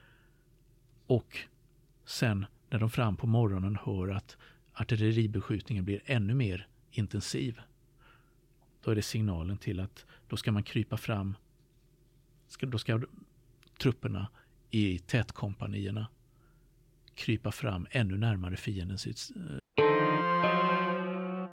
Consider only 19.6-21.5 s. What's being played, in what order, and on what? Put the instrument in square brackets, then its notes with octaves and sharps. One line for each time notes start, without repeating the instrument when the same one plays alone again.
[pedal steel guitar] D3 D#3 D#4 [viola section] F3 [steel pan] A4 [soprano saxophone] C5
[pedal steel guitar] F#3 [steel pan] D#5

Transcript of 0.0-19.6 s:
Och sen när de fram på morgonen hör att artilleribeskjutningen blir ännu mer intensiv. Då är det signalen till att då ska man krypa fram. då ska trupperna i tätkompanierna krypa fram ännu närmare fiendens eh,